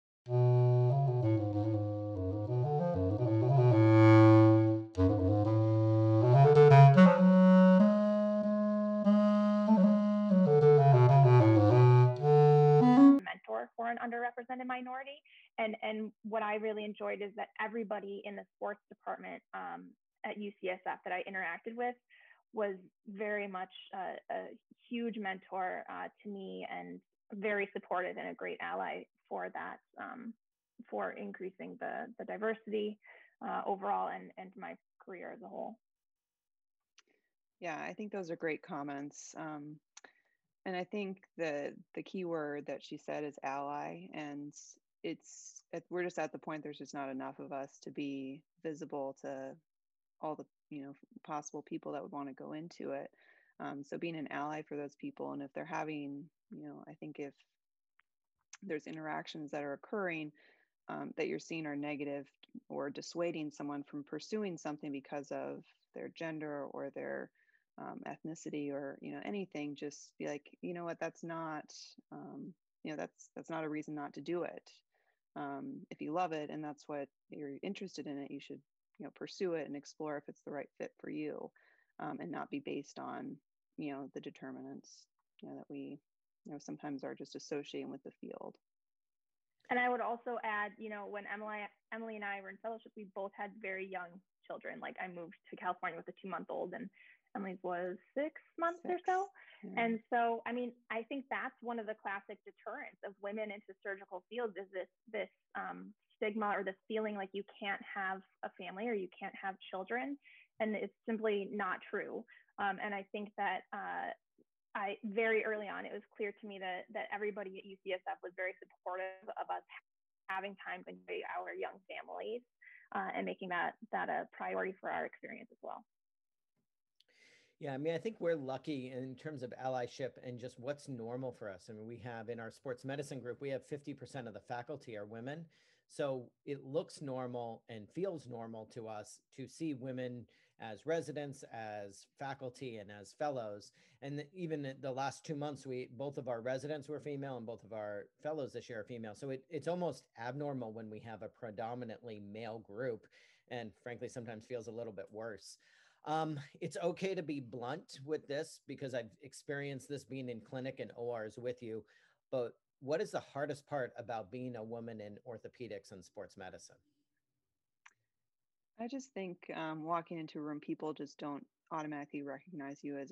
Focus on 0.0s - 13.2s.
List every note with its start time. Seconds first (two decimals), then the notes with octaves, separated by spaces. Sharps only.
0.28 B2
0.91 C#3
1.07 B2
1.23 A2
1.38 G#2
1.53 G#2
1.63 A2
1.73 G#2
2.16 F#2
2.32 G#2
2.48 B2
2.64 D3
2.80 F3
2.95 F#2
3.10 G#2
3.18 B2
3.27 A2
3.42 B2
3.50 C#3
3.57 B2
3.72 A2
4.98 F#2
5.09 G#2
5.19 F#2
5.29 G#2
5.45 A2
6.23 B2
6.34 C#3
6.45 D3
6.55 D3
6.70 C#3
6.96 F#3
7.06 F3
7.18 F#3
7.79 G#3
8.43 G#3
9.05 G#3
9.68 A3
9.77 F#3
9.83 G#3
10.31 F#3
10.46 D3
10.61 D3
10.78 C#3
10.93 B2
11.09 C#3
11.24 B2
11.41 A2
11.56 G#2
11.71 B2
12.19 D3
12.81 B3
12.97 C#4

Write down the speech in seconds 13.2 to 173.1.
mentor for an underrepresented minority. And, and what I really enjoyed is that everybody in the sports department um, at UCSF that I interacted with was very much a, a huge mentor uh, to me and very supportive and a great ally for that, um, for increasing the, the diversity uh, overall and, and my career as a whole. Yeah, I think those are great comments. Um, and I think the the key word that she said is ally, and it's we're just at the point there's just not enough of us to be visible to all the you know possible people that would want to go into it um, so being an ally for those people and if they're having you know i think if there's interactions that are occurring um, that you're seeing are negative or dissuading someone from pursuing something because of their gender or their um, ethnicity or you know anything just be like you know what? That's not um, you know that's that's not a reason not to do it. Um, if you love it and that's what you're interested in it you should you know pursue it and explore if it's the right fit for you um, and not be based on you know the determinants you know that we you know sometimes are just associating with the field and i would also add you know when emily emily and i were in fellowship we both had very young children like i moved to california with a two month old and emily's was six months six. or so yeah. and so i mean i think that's one of the classic deterrents of women into surgical fields is this this um, stigma or this feeling like you can't have a family or you can't have children. And it's simply not true. Um, and I think that uh, I very early on, it was clear to me that, that everybody at UCSF was very supportive of us having time to enjoy our young families uh, and making that, that a priority for our experience as well. Yeah, I mean, I think we're lucky in terms of allyship and just what's normal for us. I mean, we have in our sports medicine group, we have 50% of the faculty are women. So it looks normal and feels normal to us to see women as residents, as faculty, and as fellows. And even the last two months, we both of our residents were female and both of our fellows this year are female. So it, it's almost abnormal when we have a predominantly male group, and frankly, sometimes feels a little bit worse. Um, it's okay to be blunt with this because I've experienced this being in clinic and ORs with you, but what is the hardest part about being a woman in orthopedics and sports medicine? I just think um, walking into a room, people just don't automatically recognize you as